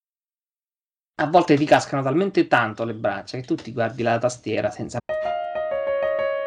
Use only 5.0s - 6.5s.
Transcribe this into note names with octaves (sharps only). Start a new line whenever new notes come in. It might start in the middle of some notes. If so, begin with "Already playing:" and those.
D#5
F5
D#5
C#5
C#5
D#5
C#5